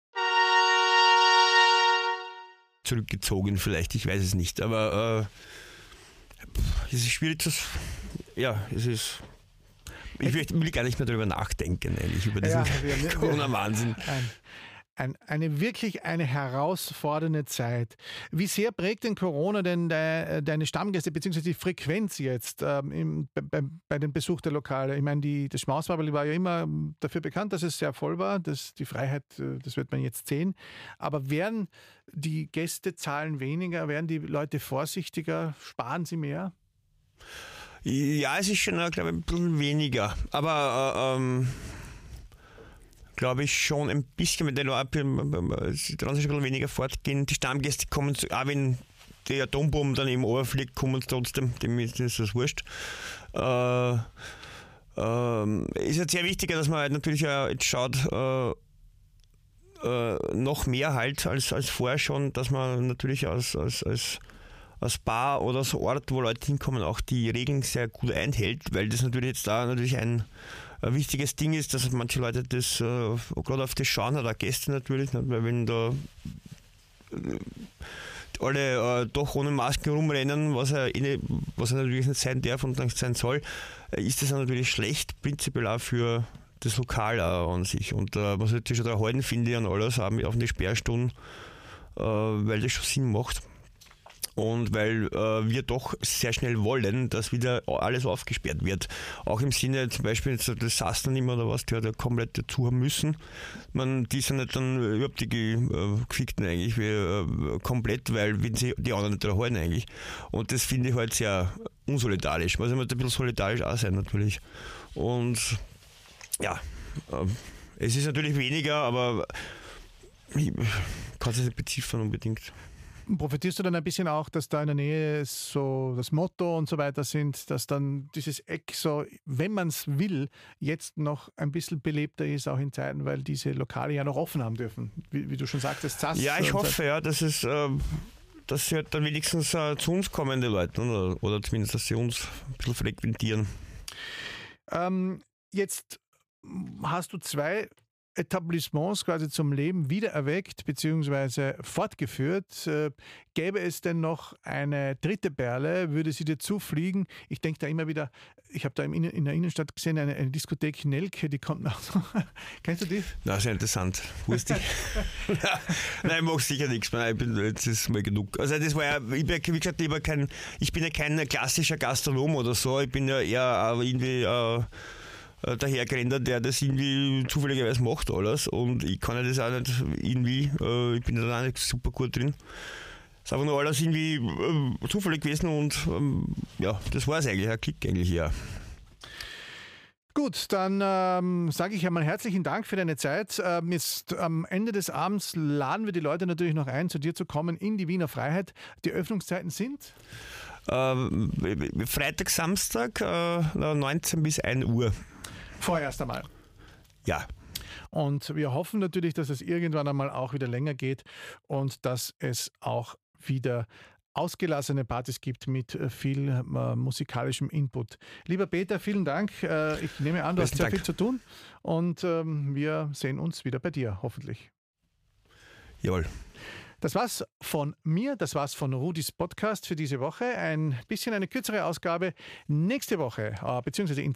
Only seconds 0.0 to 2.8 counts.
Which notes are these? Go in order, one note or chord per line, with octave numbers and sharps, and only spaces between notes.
F#4 A#4 A#5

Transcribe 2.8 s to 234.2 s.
zurückgezogen, vielleicht, ich weiß es nicht. Aber äh, es ist schwierig zu. Ja, es ist. Ich will gar nicht mehr darüber nachdenken, eigentlich, über diesen ja, Corona-Wahnsinn ein, eine wirklich eine herausfordernde Zeit. Wie sehr prägt denn Corona denn de, deine Stammgäste bzw. die Frequenz jetzt ähm, im, bei, bei dem Besuch der Lokale? Ich meine, die, das Schmauswaberl war ja immer dafür bekannt, dass es sehr voll war. Das, die Freiheit, äh, das wird man jetzt sehen. Aber werden die Gästezahlen weniger? Werden die Leute vorsichtiger? Sparen sie mehr? Ja, es ist schon, glaube ich, ein bisschen weniger. Aber äh, ähm glaube ich, schon ein bisschen mit den Leuten, die trauen sich ein bisschen weniger fortgehen. Die Stammgäste kommen, auch wenn der Atombomben dann eben überfliegt, kommen trotzdem, dem ist das wurscht. Äh, äh, ist jetzt sehr wichtig, dass man halt natürlich auch jetzt schaut, äh, äh, noch mehr halt als, als vorher schon, dass man natürlich als, als, als als Bar oder so Ort, wo Leute hinkommen, auch die Regeln sehr gut einhält, weil das natürlich jetzt da natürlich ein, ein wichtiges Ding ist, dass manche Leute das äh, gerade auf das schauen, auch Gäste natürlich, nicht? weil wenn da äh, alle äh, doch ohne Masken rumrennen, was er, eh was er natürlich nicht sein darf und nicht sein soll, äh, ist das natürlich schlecht, prinzipiell auch für das Lokal auch an sich. Und äh, man sollte schon da halten, finde ich, an alles, auch auf die Sperrstunden, äh, weil das schon Sinn macht und weil äh, wir doch sehr schnell wollen, dass wieder alles aufgesperrt wird. Auch im Sinne zum Beispiel das Sassen immer oder was, die hat ja komplett dazu haben müssen. Man, die sind nicht dann überhaupt die äh, Gefickten eigentlich wie, äh, komplett, weil wenn sie die anderen nicht halten eigentlich. Und das finde ich halt sehr unsolidarisch. Man muss ein bisschen solidarisch auch sein natürlich. Und ja, äh, es ist natürlich weniger, aber ich kann es nicht beziffern unbedingt. Profitierst du dann ein bisschen auch, dass da in der Nähe so das Motto und so weiter sind, dass dann dieses Eck so, wenn man es will, jetzt noch ein bisschen belebter ist, auch in Zeiten, weil diese Lokale ja noch offen haben dürfen, wie, wie du schon sagtest. Zass ja, ich hoffe, ja, dass es, äh, dass sie halt dann wenigstens äh, zu uns kommen, die Leute, oder, oder zumindest, dass sie uns ein bisschen frequentieren. Ähm, jetzt hast du zwei Etablissements quasi zum Leben wiedererweckt bzw. fortgeführt. Äh, gäbe es denn noch eine dritte Perle, würde sie dir zufliegen? Ich denke da immer wieder, ich habe da in der Innenstadt gesehen, eine, eine Diskothek Nelke, die kommt nach. Kennst du die? Na, sehr interessant. Ist die? Nein, ich mache sicher nichts mehr. Ich bin, jetzt ist mal genug. Also das war ja, ich bin, wie gesagt, lieber kein, ich bin ja kein klassischer Gastronom oder so. Ich bin ja eher irgendwie äh, äh, dahergerendert, der das irgendwie zufälligerweise macht alles und ich kann ja das auch nicht irgendwie, äh, ich bin da auch nicht super gut drin. Es ist einfach nur alles irgendwie äh, zufällig gewesen und ähm, ja, das war es eigentlich, ein Klick eigentlich, ja. Gut, dann ähm, sage ich einmal herzlichen Dank für deine Zeit. Ähm, jetzt am Ende des Abends laden wir die Leute natürlich noch ein, zu dir zu kommen in die Wiener Freiheit. Die Öffnungszeiten sind? Ähm, Freitag, Samstag, äh, 19 bis 1 Uhr. Vorerst einmal. Ja. Und wir hoffen natürlich, dass es irgendwann einmal auch wieder länger geht und dass es auch wieder ausgelassene Partys gibt mit viel äh, musikalischem Input. Lieber Peter, vielen Dank. Äh, ich nehme an, du Besten hast sehr Dank. viel zu tun und ähm, wir sehen uns wieder bei dir, hoffentlich. Jawohl. Das war's von mir, das war's von Rudis Podcast für diese Woche. Ein bisschen eine kürzere Ausgabe. Nächste Woche, äh, beziehungsweise in